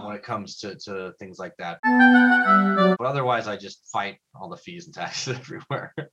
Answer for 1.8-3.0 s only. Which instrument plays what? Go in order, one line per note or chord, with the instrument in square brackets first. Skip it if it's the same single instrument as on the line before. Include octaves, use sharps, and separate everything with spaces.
[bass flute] B3 [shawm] A5
[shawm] G5
F#5
F#5
[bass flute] G3 [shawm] E5
[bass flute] F#3 [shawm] D5